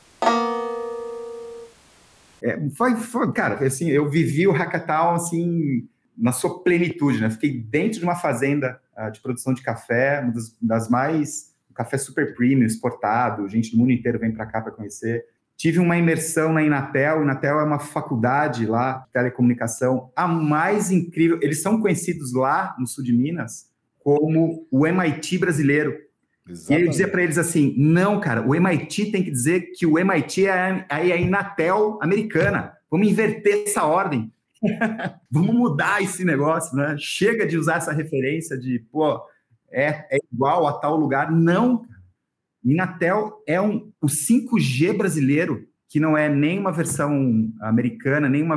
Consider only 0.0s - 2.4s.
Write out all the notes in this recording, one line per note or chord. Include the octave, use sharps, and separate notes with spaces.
A#3 B3